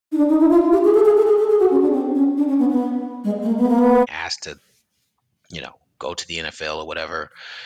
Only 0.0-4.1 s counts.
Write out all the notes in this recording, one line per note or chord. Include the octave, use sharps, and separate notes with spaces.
D#4
D4
D#4
E4
F4
G4
G#4
A4
G#4
A4
G#4
A4
G#4
F#4
C#4
D4
C4
C#4
D4
C#4
B3
B3
G#3
A3
A#3
B3
A#3
B3